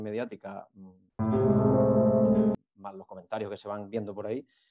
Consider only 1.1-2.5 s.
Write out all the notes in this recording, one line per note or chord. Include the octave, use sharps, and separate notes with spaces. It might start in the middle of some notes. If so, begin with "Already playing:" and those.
A2
C3
G#3
A3
C4
A3
G#3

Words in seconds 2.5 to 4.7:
más los comentarios que se van viendo por ahí,